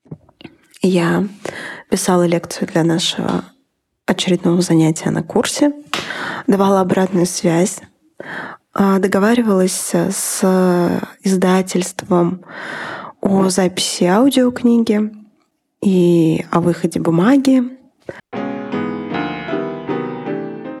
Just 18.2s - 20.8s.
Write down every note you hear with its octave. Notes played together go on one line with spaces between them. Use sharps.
C#2 B2 G#3 C#4
G#2 E3 G#3 B3
D2 D3 F3 A#3 D#4
D#3 G3 B3 E4
C2 C3 D#3 F#3 B3
C3 E3 A3 D4 G4
C4 D#4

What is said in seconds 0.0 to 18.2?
Я писала лекцию для нашего очередного занятия на курсе, давала обратную связь договаривалась с издательством о записи аудиокниги и о выходе бумаги.